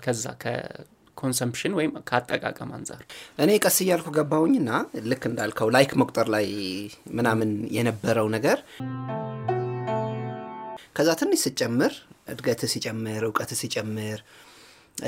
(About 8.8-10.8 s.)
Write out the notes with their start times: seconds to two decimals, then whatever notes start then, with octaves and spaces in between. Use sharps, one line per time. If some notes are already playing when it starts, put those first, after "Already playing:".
Already playing: B2 C4
9.08 C3 A3
9.15 D#3
9.23 C3
9.43 A2
9.48 B2 F#4
9.87 B2 A3